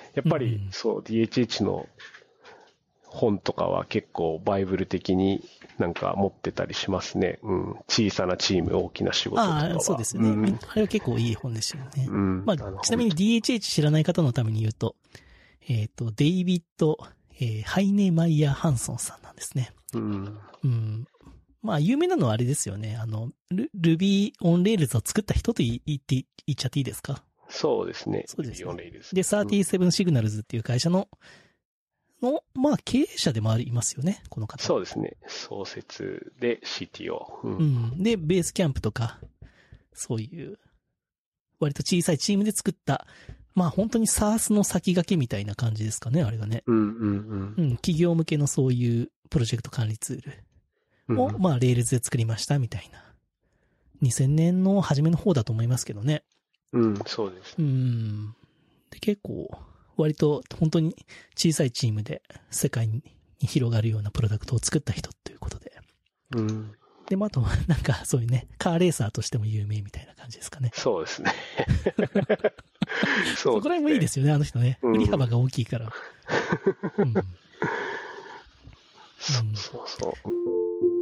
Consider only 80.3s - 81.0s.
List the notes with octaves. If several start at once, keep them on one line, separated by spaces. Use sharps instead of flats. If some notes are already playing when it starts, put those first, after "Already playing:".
Already playing: F4
A4
F4